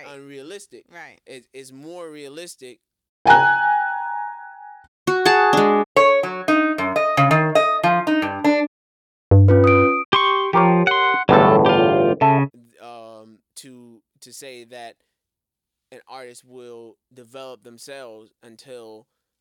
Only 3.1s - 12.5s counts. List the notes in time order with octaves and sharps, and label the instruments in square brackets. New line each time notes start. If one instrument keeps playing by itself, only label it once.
[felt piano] G5 G#5 A#5 F#6
[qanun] F#4
G#4 F#5 A5
G#3 D4
[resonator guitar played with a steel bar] C#5
F#3
D#4
F#2
D#5
C#3
D#3
D#5
F3
D#4
G2
D4
[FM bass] G2
[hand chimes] C#4 F4 B4
D#6 D7
[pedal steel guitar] G4 C6 C#6
[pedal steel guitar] F3 [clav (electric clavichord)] G4 A#4 C#5
[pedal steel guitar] F#5 C6
[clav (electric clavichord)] G1 E2 A2 [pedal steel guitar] F#3 A4
[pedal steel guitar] F4 G4
[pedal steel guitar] C#3 [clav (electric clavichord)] A4 E5